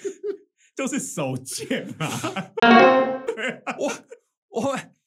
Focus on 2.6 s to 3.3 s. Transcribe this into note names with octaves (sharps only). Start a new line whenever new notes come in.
A#3
F#4
C4